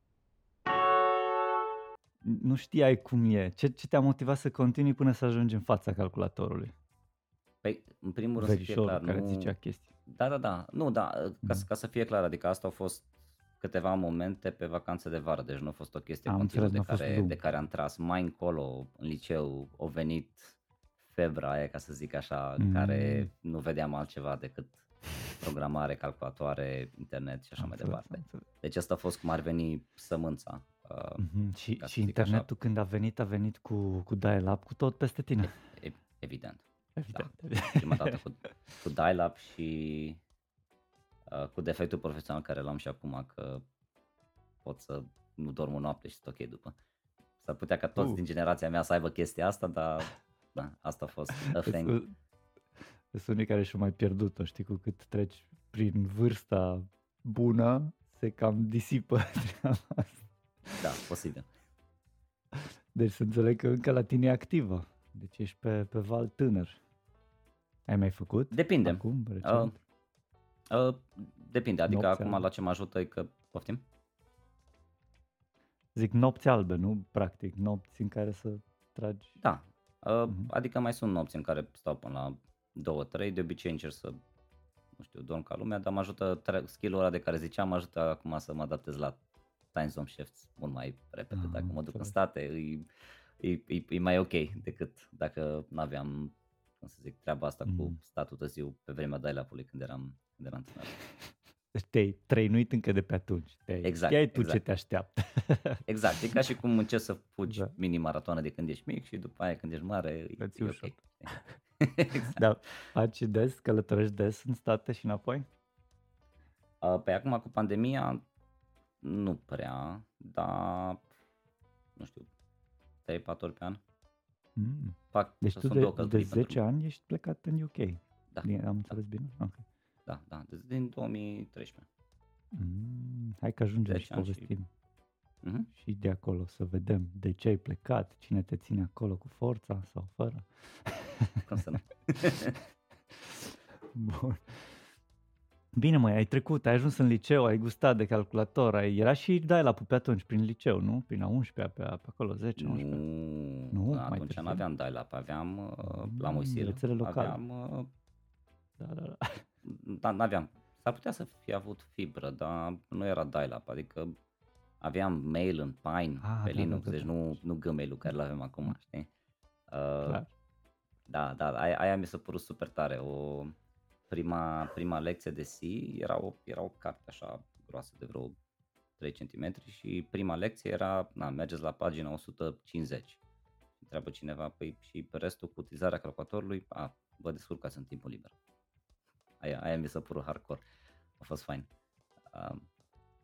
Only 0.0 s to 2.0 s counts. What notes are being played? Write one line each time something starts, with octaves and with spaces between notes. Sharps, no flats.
F#4 A4 C#5